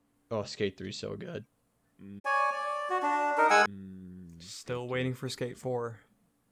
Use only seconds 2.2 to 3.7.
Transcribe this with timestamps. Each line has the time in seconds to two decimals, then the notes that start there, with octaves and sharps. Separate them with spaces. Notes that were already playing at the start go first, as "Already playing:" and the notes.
2.25 C#5 D5 G#5
2.51 D5
2.90 F#4
3.03 D4
3.38 D#4 A#4
3.50 G#3 F#5 G#5 E6